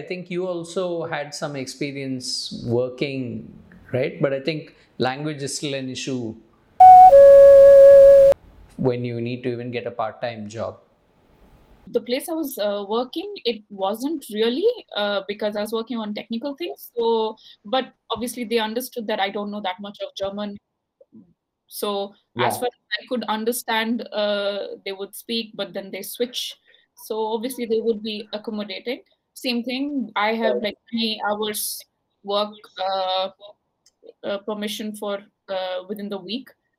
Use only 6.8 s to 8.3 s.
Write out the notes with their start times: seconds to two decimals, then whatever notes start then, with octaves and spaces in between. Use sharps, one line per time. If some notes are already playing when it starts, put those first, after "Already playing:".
Already playing: F#5
7.10 C#5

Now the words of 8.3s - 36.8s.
when you need to even get a part time job. The place I was uh, working, it wasn't really uh, because I was working on technical things. So, but obviously they understood that I don't know that much of German. So, yeah. as far as I could understand, uh, they would speak, but then they switch so obviously they would be accommodating same thing i have like three hours work uh, uh, permission for uh, within the week